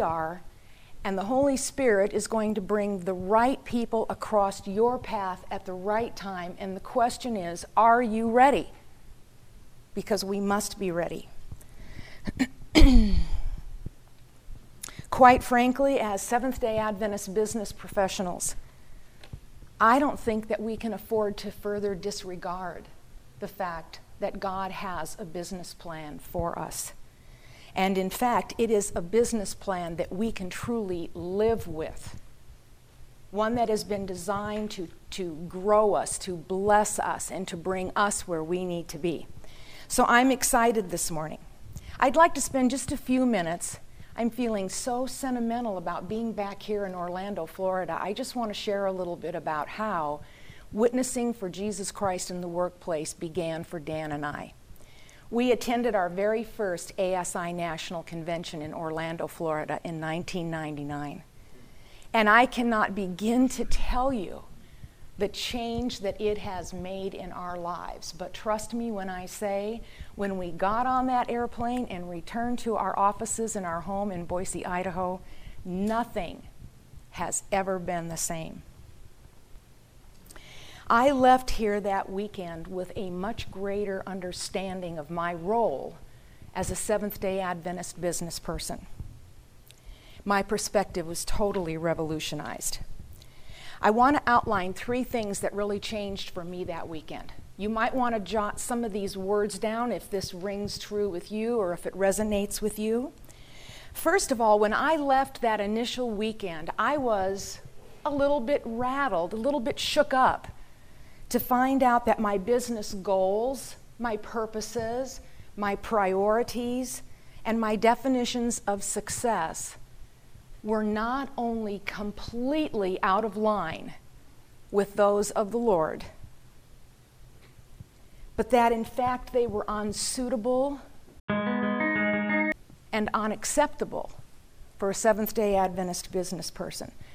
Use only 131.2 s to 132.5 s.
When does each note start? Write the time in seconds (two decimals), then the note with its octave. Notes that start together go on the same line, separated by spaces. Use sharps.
131.30 G#3
131.47 B3
131.63 G#3
131.80 D#4
131.96 G#3
132.13 G#3
132.29 D#4